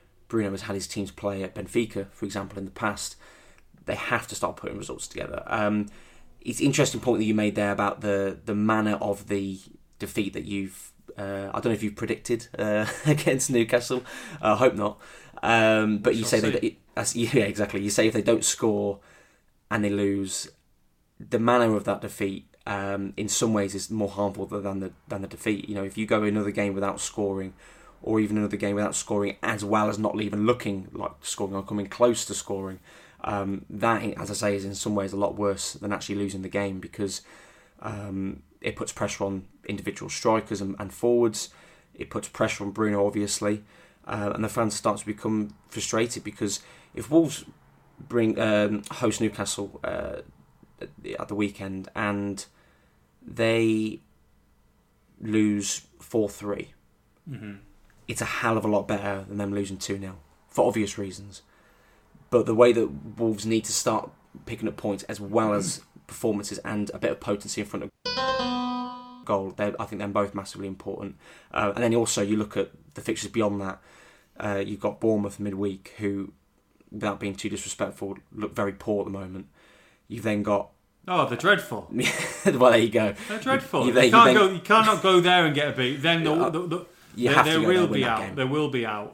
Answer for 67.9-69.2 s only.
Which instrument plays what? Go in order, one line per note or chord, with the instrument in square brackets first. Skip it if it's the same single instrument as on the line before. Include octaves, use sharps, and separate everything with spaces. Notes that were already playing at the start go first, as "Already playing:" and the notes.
[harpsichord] B4
C4
C5
B3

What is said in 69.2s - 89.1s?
goal, I think they're both massively important. Uh, and then also, you look at the fixtures beyond that. Uh, you've got Bournemouth midweek, who, without being too disrespectful, look very poor at the moment. You've then got Oh, they're dreadful. well, there you go. They're dreadful. You, you, can't you, go, you cannot go there and get a beat. Then the, the, the, you have they, to will be out. Game. They will be out.